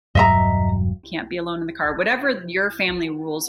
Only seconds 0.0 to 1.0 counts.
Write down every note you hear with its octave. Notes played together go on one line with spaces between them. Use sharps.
E1 G2 F#3 D#5 E5 A#5